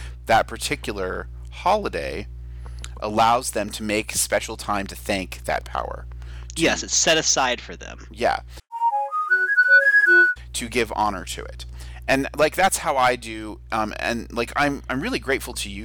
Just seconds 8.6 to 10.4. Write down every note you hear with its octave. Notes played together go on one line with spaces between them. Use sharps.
A#5
C#5 G#5
D#6
F#4 F#6
G#6
F#6
C#5
G#6
F4 F#6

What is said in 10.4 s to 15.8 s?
to give honor to it and like that's how i do um, and like i'm i'm really grateful to you